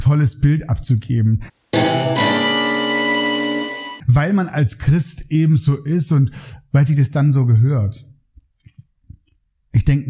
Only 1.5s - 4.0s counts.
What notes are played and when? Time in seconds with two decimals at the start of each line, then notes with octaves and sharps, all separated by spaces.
1.73 C3 E3
2.16 C#3 A#3 D4 B5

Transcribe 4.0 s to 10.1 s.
weil man als Christ eben so ist und weil sich das dann so gehört. Ich denke